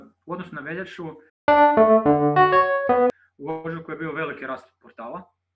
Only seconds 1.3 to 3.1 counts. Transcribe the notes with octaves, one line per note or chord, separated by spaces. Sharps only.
D4
A3
D3
F#4
C#5
B3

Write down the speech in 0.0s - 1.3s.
u odnosu na veljaču,